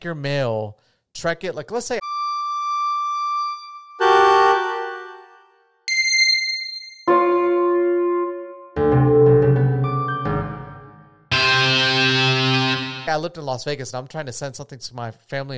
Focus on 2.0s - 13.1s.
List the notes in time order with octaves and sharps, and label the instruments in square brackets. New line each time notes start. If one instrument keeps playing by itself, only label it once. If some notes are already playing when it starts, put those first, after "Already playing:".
[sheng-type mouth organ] D6
F#4 G4 A#4 A5 F#6 G6
[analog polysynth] C7
[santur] F4 C#5
[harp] D2
C3
B1
C#3
B3
D6
G6
G#1
[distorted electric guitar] C3 C5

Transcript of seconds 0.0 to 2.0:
your mail, trek it. Like, let's say